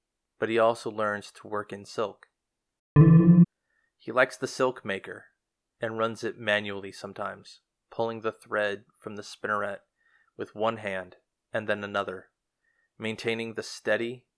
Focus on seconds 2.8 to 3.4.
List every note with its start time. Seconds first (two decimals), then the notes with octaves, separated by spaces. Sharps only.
2.96 D3
3.01 E3
3.19 F3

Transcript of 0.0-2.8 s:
but he also learns to work in silk.